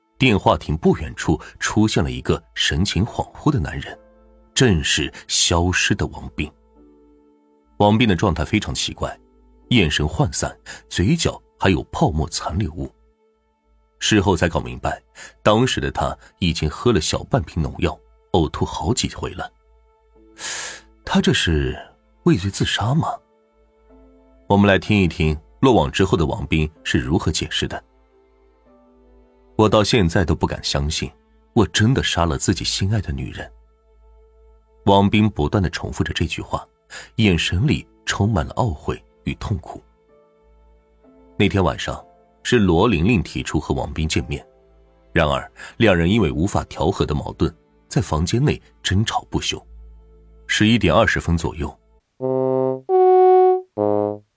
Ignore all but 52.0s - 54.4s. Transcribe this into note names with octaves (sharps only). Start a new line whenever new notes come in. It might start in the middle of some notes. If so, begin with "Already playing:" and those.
C3
F#4
G#2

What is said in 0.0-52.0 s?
电话亭不远处出现了一个神情恍惚的男人，正是消失的王斌。王斌的状态非常奇怪。眼神涣散，嘴角还有泡沫残留物。事后才搞明白，当时的他已经喝了小半瓶农药，呕吐好几回了。他这是畏罪自杀吗？我们来听一听落网之后的王斌是如何解释的。我到现在都不敢相信，我真的杀了自己心爱的女人。王斌不断的重复着这句话，眼神里充满了懊悔与痛苦。那天晚上。是罗玲玲提出和王斌见面，然而两人因为无法调和的矛盾，在房间内争吵不休。十一点二十分左右，